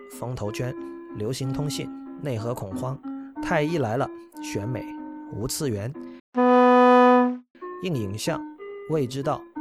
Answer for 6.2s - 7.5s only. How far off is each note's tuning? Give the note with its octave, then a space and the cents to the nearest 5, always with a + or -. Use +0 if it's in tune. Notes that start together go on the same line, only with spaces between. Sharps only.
B3 +10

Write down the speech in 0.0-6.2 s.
《风投圈》《流行通信》《内核恐慌》《太医来了》《选美》《无次元》